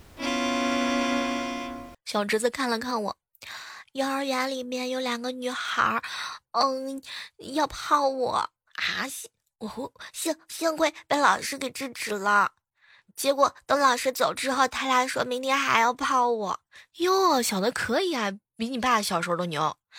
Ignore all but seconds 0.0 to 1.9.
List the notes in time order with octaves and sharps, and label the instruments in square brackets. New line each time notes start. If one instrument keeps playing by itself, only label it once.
[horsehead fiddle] B3 C#4 [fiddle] E4 F4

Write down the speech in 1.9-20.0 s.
小侄子看了看我，幼儿园里面有两个女孩，嗯，要泡我啊！幸哦幸幸亏被老师给制止了，结果等老师走之后，他俩说明天还要泡我。哟，小的可以啊，比你爸小时候都牛。